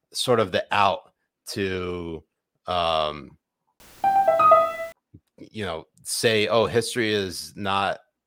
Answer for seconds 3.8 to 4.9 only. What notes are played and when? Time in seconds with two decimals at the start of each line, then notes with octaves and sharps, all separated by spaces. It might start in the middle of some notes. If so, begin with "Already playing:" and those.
4.04 G5
4.16 G5
4.28 E5
4.39 D#6
4.51 E5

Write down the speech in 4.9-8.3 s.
you know say oh history is not